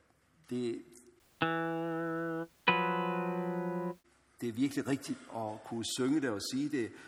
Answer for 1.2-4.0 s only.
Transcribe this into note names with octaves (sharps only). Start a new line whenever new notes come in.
E3
F3 F#3 B4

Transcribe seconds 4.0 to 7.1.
det er virkelig rigtigt at kunne synge det og sige det,